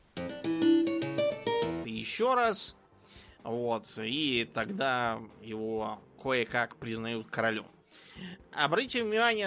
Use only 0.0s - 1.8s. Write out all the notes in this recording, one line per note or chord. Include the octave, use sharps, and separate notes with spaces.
F2
D4
E3
D4
C#5
C#3
D5
A4
A#4
E2